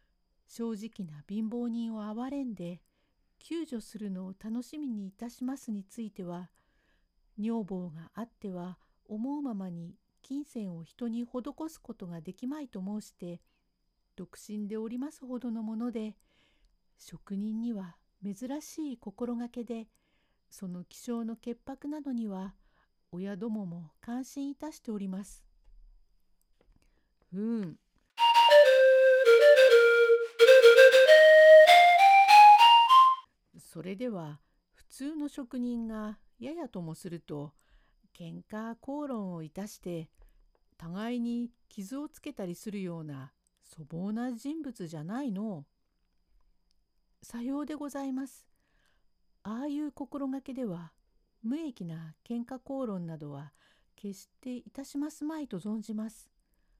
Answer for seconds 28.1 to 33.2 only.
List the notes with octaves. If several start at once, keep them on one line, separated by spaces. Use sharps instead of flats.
A#5
A#5
D5
C5
A#4
D5
C5
A#4
A#4
C5
A#4
C5
C5
D#5
F5
G5
G#5
A#5
C6